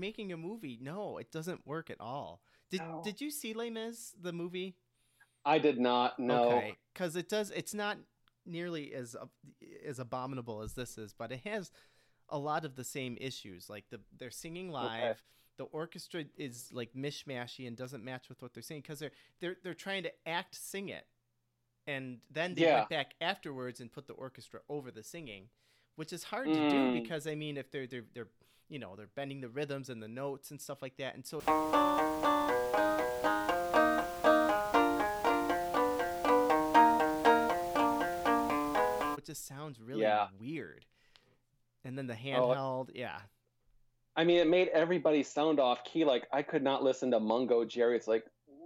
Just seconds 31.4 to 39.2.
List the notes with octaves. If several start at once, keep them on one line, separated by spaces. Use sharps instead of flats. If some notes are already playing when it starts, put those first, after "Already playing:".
D#3
F#3 D4
D#3
F#3 D4
B2
G#3 D#4
B2
G#3 D#4
F3
A#3 D#4
F3
A#3 D#4
G#3
D4 F4 A#4
G#3
D4 F4 A#4
F3
B3 D4
F3
B3 D4
D#3
A#3 D#4 A#4
D#3
A#3 D#4 A#4
F3
A#3 D4
F3
A#3 D4
D3
G#3 B3
D3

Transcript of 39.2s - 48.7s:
it just sounds really Yeah. weird. And then the Oh, handheld, yeah. I mean, it made everybody sound off key. Like I could not listen to Mungojerrie. It's like,